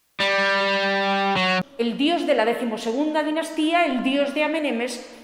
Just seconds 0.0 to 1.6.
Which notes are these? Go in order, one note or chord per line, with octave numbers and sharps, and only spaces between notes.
G3
F#3